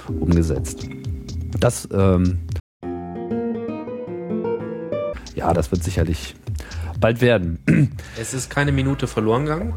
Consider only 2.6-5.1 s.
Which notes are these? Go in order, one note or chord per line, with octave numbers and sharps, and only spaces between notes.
F2
A#3
A#3
A#3
D#4
B4
F3
A3
A#4
E3
D5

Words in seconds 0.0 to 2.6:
umgesetzt. Das, ähm,